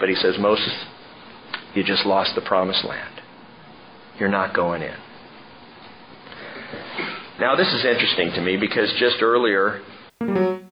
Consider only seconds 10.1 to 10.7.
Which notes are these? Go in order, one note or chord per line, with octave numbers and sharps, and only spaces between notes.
A#3
G3
F#3